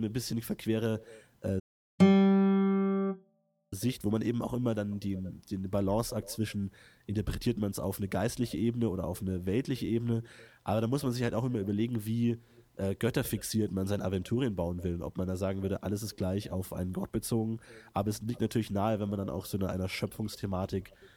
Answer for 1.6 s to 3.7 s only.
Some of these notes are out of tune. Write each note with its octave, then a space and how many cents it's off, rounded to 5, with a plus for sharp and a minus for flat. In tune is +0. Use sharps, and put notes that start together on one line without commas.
G3 -10